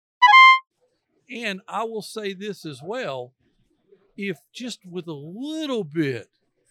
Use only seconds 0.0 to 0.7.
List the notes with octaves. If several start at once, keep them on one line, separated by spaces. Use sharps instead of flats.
B5
G#5
C6